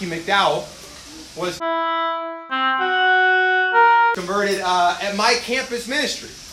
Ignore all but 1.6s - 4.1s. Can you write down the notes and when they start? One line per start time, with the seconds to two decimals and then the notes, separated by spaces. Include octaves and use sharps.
1.61 E4
2.51 C4
2.80 F#4
3.74 A#4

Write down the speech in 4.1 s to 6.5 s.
converted uh, at my campus ministry.